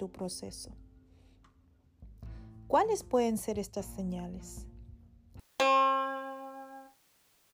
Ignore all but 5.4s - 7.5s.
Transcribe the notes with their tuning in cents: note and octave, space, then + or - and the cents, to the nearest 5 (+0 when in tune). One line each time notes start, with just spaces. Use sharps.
C4 +45